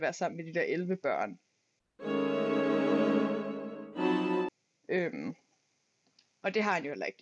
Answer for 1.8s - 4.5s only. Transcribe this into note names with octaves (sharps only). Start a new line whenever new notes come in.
D#3 G#3 A3 C#4 C#5 E5
F3 F#3 C4 D#4 A5 B5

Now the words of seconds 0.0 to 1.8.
være sammen med de der 11 børn.